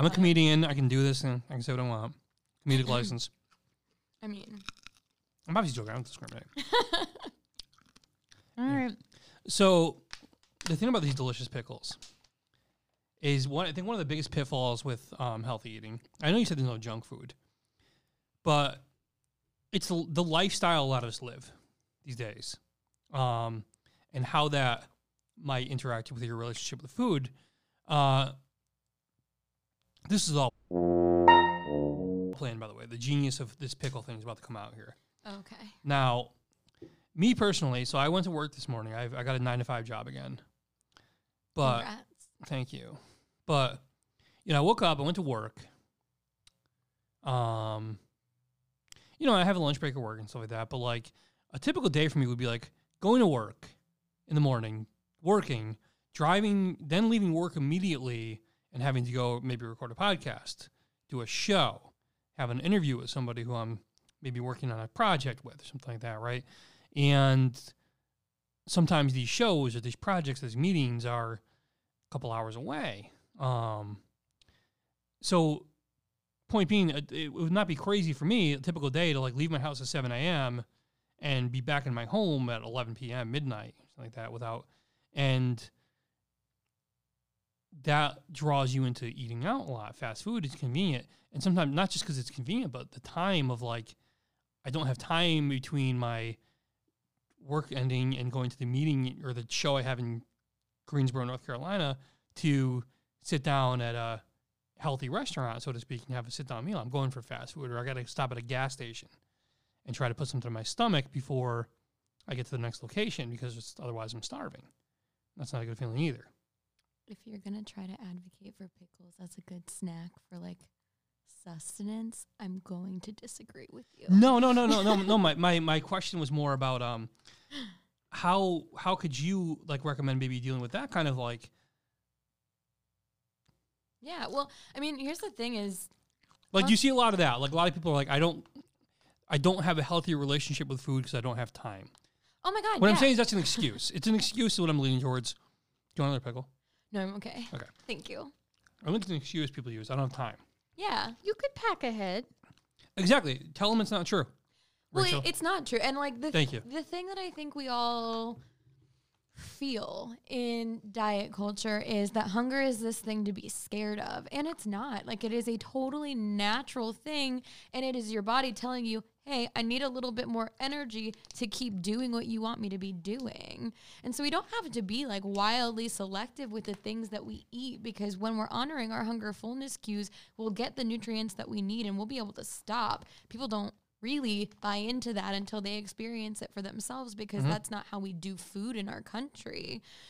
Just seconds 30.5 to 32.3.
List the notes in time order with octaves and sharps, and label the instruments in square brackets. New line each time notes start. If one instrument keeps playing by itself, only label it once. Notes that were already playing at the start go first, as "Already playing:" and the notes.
[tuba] F2
[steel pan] A#5
[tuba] D2
F#2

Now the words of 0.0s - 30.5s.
a but, comedian. I can do this, and I can say what I want. Comedic license. I mean, I'm obviously joking. I don't discriminate. All right. So, the thing about these delicious pickles is one. I think one of the biggest pitfalls with um, healthy eating. I know you said there's no junk food, but it's the, the lifestyle a lot of us live these days, um, and how that might interact with your relationship with food. Uh, this is all